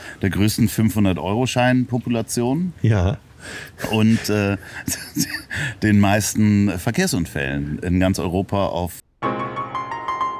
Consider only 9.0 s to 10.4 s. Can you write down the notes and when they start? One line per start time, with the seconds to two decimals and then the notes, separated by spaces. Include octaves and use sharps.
9.22 C2 A#2 G#3 C4 C#6
9.39 C#6
9.56 C#6
9.75 C6
9.91 A#5
10.08 C6
10.21 C6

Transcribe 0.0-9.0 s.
der größten 500-Euro-Schein-Population Ja. Und äh, den meisten Verkehrsunfällen in ganz Europa auf